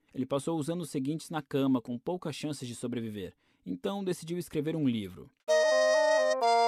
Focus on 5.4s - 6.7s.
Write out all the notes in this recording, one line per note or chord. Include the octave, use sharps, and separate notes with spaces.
A#3 D#5
D4
C4
D4
C4
A#3 F5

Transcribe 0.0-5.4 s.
Ele passou os anos seguintes na cama, com poucas chances de sobreviver. Então decidiu escrever um livro.